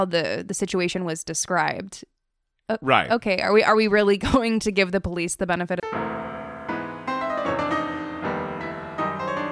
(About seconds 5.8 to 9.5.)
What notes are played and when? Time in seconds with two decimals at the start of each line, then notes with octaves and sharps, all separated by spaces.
5.83 A4
5.92 E1 D2 C3 E3 A3 A#4
6.68 G#2 E3 G#3 B3 B4
7.07 C4 C5
7.21 E5
7.30 D#5
7.37 D5
7.45 F1 E2 C3 C#4 C#5
7.59 D4 D5
7.71 D#4 D#5
8.22 F1 D#2 D#3 G3 B3
8.61 E4 E5
8.98 F#2 D#3 G3 D#4 D#5
9.19 C5
9.28 C#5
9.37 D4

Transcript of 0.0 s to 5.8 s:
the the situation was described." Uh, Right. Okay. Are we are we really going to give the police the benefit